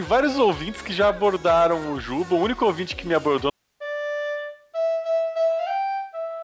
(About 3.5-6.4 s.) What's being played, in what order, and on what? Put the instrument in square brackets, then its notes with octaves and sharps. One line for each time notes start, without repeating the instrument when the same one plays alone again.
[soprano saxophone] D5
E5
E5
E5
F5
G5
E5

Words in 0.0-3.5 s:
vários ouvintes que já abordaram o Juba. O único ouvinte que me abordou